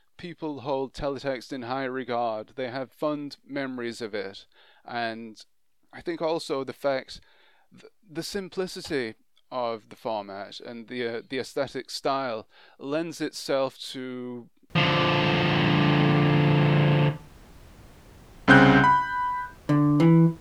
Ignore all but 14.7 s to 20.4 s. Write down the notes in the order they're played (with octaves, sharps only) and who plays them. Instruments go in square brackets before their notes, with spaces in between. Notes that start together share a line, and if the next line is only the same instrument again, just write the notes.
[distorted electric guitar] D3 F3
[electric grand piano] C2 C#3 C4 F#6 G6
B5
[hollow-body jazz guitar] D3
E3